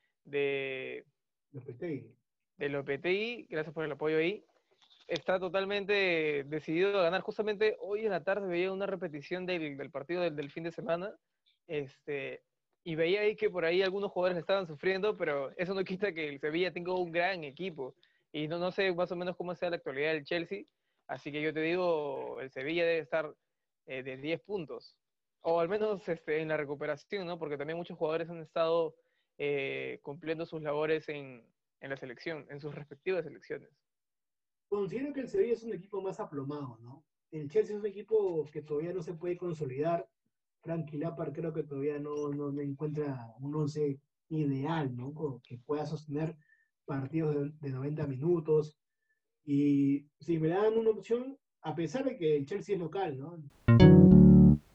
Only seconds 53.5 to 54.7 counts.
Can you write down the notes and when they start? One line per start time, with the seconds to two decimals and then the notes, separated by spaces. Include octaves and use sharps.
53.68 A#2
53.80 F#2 D3 E3 F#3
54.11 D2